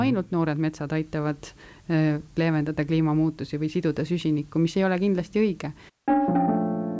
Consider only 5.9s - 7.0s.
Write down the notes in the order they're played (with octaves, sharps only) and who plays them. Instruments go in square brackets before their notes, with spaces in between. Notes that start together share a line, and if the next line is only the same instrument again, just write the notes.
[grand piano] C#4 [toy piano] D4
[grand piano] F3
[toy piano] C#4
[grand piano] A3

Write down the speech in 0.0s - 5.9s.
ainult noored metsad aitavad äh, leevendada kliimamuutusi või siduda süsinikku, mis ei ole kindlasti õige.